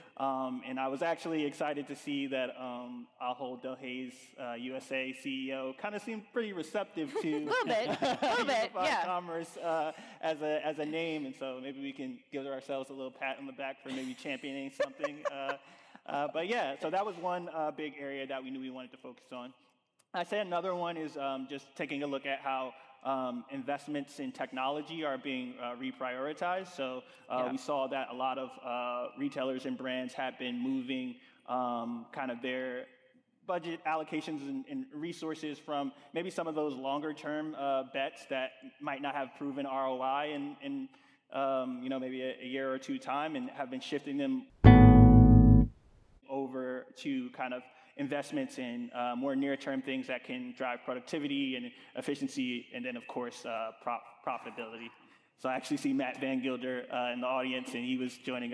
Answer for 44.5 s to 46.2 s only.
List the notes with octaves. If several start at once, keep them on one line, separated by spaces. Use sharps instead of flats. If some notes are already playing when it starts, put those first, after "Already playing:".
G#1 A2 B3